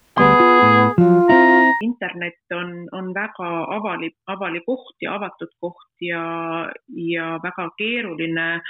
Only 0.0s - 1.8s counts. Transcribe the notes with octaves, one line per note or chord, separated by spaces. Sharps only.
D2 G3 B3 G#4 C6
F4
A2
F3 F#3 F4
C4 E4 A#5